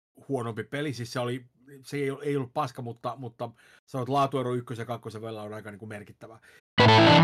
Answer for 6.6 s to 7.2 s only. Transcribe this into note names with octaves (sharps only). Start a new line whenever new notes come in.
A2 B4
A4
E3 E4
D4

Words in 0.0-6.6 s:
huonompi peli, siis se, oli, se ei, ei ollut paska, mutta, mutta sanot laatuero ykkösen ja kakkosen välillä on aika niin kuin merkittävä.